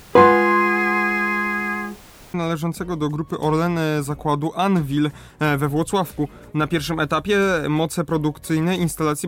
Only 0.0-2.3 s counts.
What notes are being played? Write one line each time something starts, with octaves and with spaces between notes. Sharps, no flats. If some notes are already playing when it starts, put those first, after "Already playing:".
G#3 F4 G#4 B4 F#5 G#5 C6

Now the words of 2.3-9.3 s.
należącego do grupy Orlen e, zakładu Anvil e, we Włocławku. Na pierwszym etapie moce produkcyjne instalacji